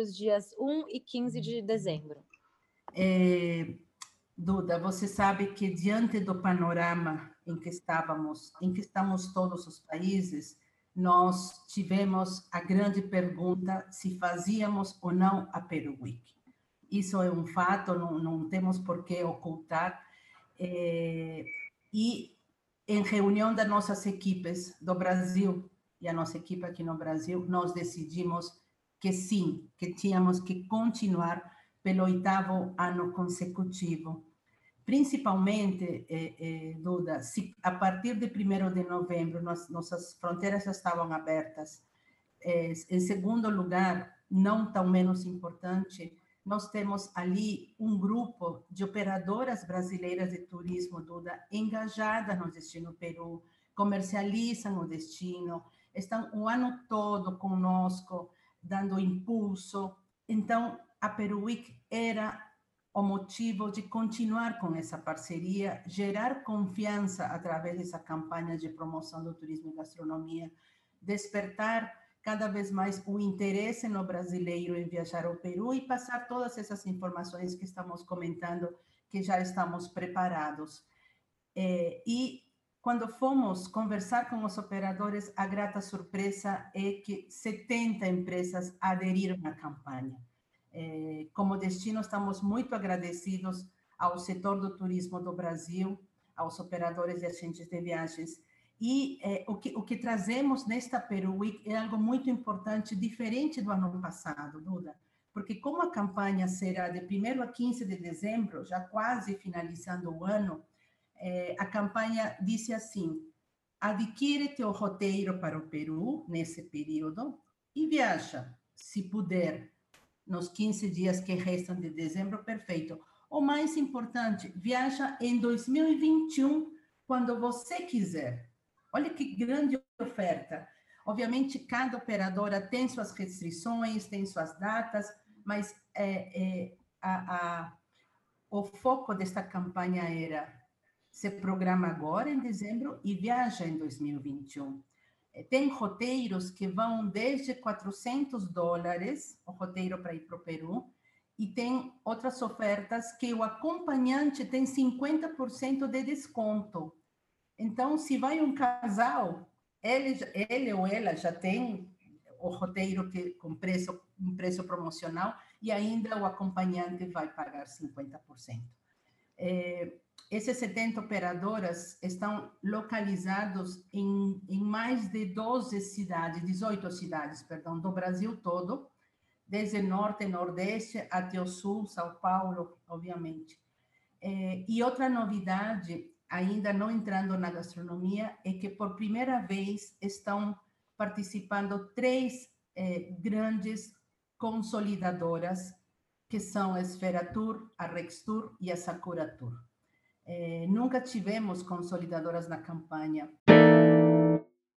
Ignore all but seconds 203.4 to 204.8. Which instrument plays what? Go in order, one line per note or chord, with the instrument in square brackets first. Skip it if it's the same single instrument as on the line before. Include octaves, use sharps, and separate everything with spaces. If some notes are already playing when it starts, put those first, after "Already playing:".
[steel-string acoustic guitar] E3 A#3 D#4 A4 D5 E5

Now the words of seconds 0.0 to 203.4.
os dias 1 e 15 de dezembro. É, Duda, você sabe que diante do panorama em que estávamos, em que estamos todos os países, nós tivemos a grande pergunta se fazíamos ou não a Peru Week. Isso é um fato, não, não temos por que ocultar. É, e em reunião das nossas equipes do Brasil e a nossa equipe aqui no Brasil, nós decidimos que sim, que tínhamos que continuar pelo oitavo ano consecutivo principalmente, eh, eh, Duda, se a partir de 1 de novembro nós, nossas fronteiras já estavam abertas. Eh, em segundo lugar, não tão menos importante, nós temos ali um grupo de operadoras brasileiras de turismo, Duda, engajadas no destino Peru, comercializam o destino, estão o ano todo conosco, dando impulso. Então, a Peru Week era o motivo de continuar com essa parceria, gerar confiança através dessa campanha de promoção do turismo e gastronomia, despertar cada vez mais o interesse no brasileiro em viajar ao Peru e passar todas essas informações que estamos comentando, que já estamos preparados. É, e quando fomos conversar com os operadores, a grata surpresa é que 70 empresas aderiram à campanha. É, como destino, estamos muito agradecidos ao setor do turismo do Brasil, aos operadores e agentes de viagens. E é, o, que, o que trazemos nesta Peru Week é algo muito importante, diferente do ano passado, Duda, porque como a campanha será de 1 a 15 de dezembro, já quase finalizando o ano, é, a campanha disse assim, adquire teu roteiro para o Peru nesse período e viaja, se puder, nos 15 dias que restam de dezembro, perfeito. O mais importante, viaja em 2021, quando você quiser. Olha que grande oferta. Obviamente, cada operadora tem suas restrições, tem suas datas, mas é, é, a, a, o foco desta campanha era se programa agora em dezembro e viaja em 2021. Eh, tem roteiros que vão desde 400 dólares, o roteiro para ir para o Peru, e tem outras ofertas que o acompanhante tem 50% de desconto. Então, se vai um casal, ele, ele ou ela já tem o roteiro que, com preço, um preço promocional e ainda o acompanhante vai pagar 50%. É, esses 70 operadoras estão localizados em, em mais de 12 cidades, 18 cidades, perdão, do Brasil todo, desde norte nordeste até o sul, São Paulo, obviamente. É, e outra novidade, ainda não entrando na gastronomia, é que por primeira vez estão participando três é, grandes consolidadoras, que são a Esfera Tour, a Rex Tour e a Sakura Tour. É, nunca tivemos consolidadoras na campanha,